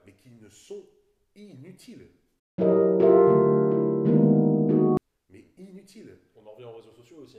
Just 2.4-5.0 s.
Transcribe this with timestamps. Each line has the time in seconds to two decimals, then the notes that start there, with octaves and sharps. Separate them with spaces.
2.58 F#3 E4 G4 A#4 D#5
3.00 F4 G4 A4 A#4 E5
3.27 D3 A3
3.71 E4
4.05 D#3 G#3 A#3 B3 D#4 A#4
4.69 A#3 D#4 F#4 G#4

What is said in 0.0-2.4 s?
mais qui ne sont inutiles.